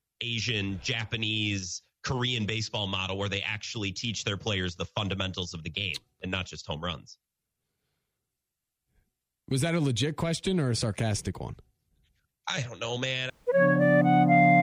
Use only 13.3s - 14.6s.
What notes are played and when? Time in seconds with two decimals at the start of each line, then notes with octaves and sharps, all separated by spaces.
13.47 B4
13.53 C#3 F3 B3 D4 C#5
13.79 D5
14.03 F#5
14.29 F5